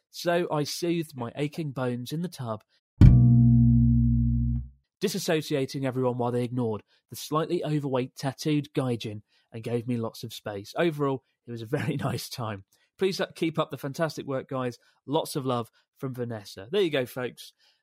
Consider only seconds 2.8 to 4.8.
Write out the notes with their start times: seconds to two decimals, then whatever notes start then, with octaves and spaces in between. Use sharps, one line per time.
3.01 B1 A#3